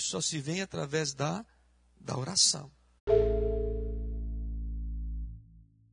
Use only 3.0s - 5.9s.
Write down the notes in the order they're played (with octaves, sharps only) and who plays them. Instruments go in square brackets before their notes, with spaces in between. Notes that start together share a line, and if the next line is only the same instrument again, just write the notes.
[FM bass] A1 [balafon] G#4 A4 E5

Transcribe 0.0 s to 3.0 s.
isso só se vê através da, da oração.